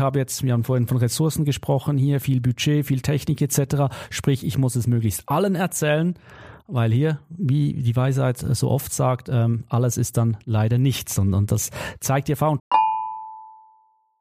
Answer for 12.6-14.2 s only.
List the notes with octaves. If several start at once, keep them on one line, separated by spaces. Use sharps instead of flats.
A5 B5